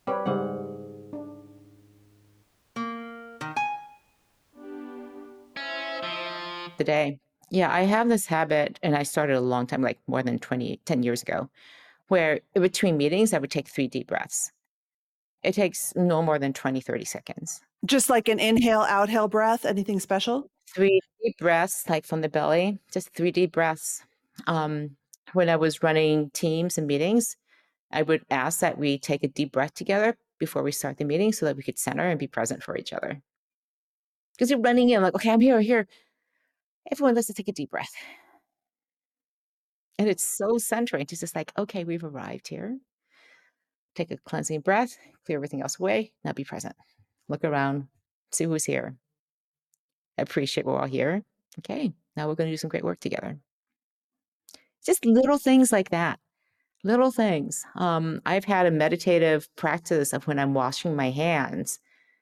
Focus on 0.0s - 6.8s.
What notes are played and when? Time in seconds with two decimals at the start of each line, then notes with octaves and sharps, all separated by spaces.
0.07 G3 C4 B4 C#5
0.26 G#2 C#3 G3 C4 F#5
1.13 D4
2.76 A#3
3.41 D#3
3.56 G#5
4.56 B3 D4 G4
5.57 C#4 E4 C5 E5
6.03 F3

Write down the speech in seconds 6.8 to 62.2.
the day yeah i have this habit and i started a long time like more than 20 10 years ago where between meetings i would take three deep breaths It takes no more than 20, 30 seconds. Just like an inhale, outhale breath, anything special? Three deep breaths, like from the belly, just three deep breaths. Um, when I was running teams and meetings, I would ask that we take a deep breath together before we start the meeting so that we could center and be present for each other. Because you're running in, like, okay, I'm here, I'm here. Everyone, let's take a deep breath. And it's so centering. It's just like, okay, we've arrived here. Take a cleansing breath, clear everything else away. Now be present. Look around, see who's here. Appreciate we're all here. Okay, now we're going to do some great work together. Just little things like that. Little things. Um, I've had a meditative practice of when I'm washing my hands,